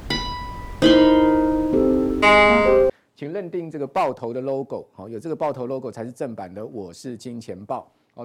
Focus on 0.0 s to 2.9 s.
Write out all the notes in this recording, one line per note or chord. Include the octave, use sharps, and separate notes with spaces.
B5
D#4 E4 A#4 C5 B5 C6
C4 G4 A4
G#3 G#5
A#3
G4 C5